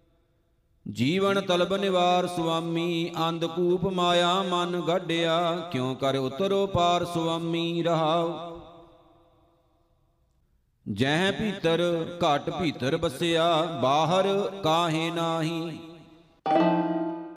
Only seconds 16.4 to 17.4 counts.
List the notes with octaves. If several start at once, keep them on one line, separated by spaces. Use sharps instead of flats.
D#3 F3 D#4 E4